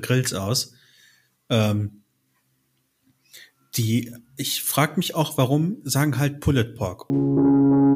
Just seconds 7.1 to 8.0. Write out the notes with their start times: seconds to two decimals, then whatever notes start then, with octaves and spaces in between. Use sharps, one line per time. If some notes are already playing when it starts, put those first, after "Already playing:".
Already playing: C#3 F4
7.37 C#3
7.71 C#4